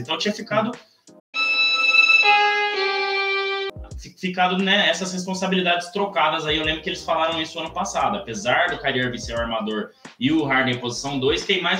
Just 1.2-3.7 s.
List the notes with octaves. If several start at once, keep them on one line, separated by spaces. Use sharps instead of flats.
E6
G#4
G4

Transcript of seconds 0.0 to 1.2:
Então tinha ficado